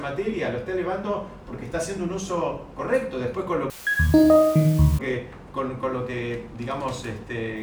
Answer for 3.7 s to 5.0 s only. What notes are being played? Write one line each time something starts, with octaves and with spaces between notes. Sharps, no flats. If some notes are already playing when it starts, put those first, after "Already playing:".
G#6
D#2
D#4
D#5
D#3
D2